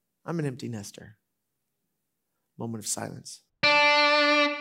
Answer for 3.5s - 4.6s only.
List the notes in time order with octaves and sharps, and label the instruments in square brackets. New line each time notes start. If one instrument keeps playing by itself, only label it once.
[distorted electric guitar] D4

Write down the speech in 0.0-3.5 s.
I'm an empty nester. Moment of silence.